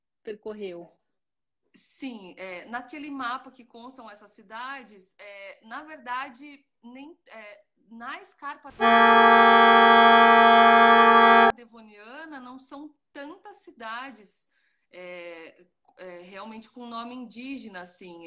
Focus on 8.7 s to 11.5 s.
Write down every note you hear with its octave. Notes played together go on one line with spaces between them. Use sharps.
A#3 G4 A4 G#5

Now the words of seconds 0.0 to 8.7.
Percorreu. Sim, é, naquele mapa que constam essas cidades, é, na verdade, nem é, na escarpa